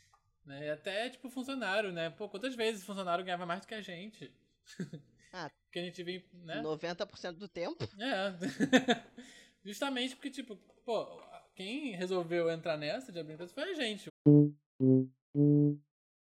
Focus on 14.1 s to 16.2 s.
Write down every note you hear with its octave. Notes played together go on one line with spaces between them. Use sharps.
D3
C3
D3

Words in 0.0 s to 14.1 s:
Né? E até, tipo, funcionário, né? Pô, quantas vezes o funcionário ganhava mais do que a gente? Ah, que a gente vem, né? 90% do tempo. É. Justamente porque, tipo, pô, quem resolveu entrar nessa de abrir empresa foi a gente.